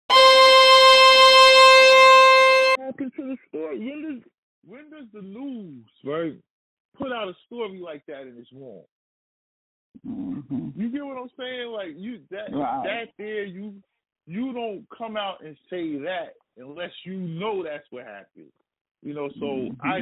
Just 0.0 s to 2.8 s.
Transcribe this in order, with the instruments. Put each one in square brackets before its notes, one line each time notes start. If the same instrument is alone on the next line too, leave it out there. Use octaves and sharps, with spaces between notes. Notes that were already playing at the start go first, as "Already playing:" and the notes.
[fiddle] C5 C6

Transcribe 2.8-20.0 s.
happened to the story? When when does the news right put out a story like that and it's wrong? Mhm. You get what I'm saying? Like you that that there you you don't come out and say that unless you know that's what happened. You know, so Mhm. I